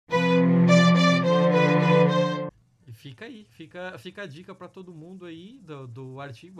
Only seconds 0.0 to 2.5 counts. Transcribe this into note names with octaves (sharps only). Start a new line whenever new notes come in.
C3 F3 B4
D5
D5
D3 F3 C5
B4
B4
C5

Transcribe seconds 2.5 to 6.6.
E fica aí, fica, fica a dica para todo mundo aí do, do artigo.